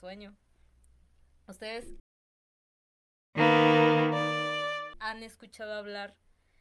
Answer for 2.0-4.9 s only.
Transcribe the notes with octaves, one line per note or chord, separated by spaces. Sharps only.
D#3 A#3 B3
D5